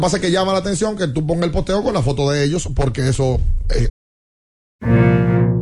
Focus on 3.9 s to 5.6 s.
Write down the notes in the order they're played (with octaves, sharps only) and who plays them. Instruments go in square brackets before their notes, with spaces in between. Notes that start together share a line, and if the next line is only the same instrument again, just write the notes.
[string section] C2 A#2 F3